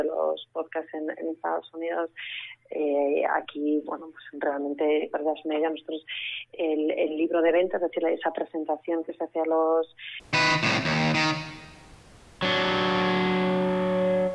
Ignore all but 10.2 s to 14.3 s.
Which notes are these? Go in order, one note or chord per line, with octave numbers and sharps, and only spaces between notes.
D#3 B4
C2 A2
D#2
D#3
F#3 D4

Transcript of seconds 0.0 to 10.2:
los podcasts en, Estados Unidos, eh, aquí, bueno, pues realmente, verdad media, nosotros el, el libro de ventas, es decir, esa presentación que se hacía a los